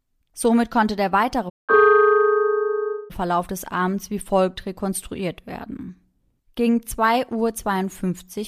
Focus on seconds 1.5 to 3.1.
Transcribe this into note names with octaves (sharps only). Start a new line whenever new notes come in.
G#4 A4 C#6 D#6 G6